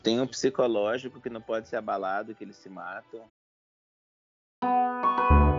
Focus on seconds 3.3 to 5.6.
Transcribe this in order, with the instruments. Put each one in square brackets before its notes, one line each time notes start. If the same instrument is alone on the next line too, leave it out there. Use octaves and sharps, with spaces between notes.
[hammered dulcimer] B3
C#6
B4
[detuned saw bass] D2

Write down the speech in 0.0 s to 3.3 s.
Tem um psicológico que não pode ser abalado, que eles se matam.